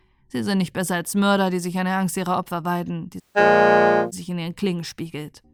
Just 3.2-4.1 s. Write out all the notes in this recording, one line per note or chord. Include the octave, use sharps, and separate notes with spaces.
A#2 F3 G#3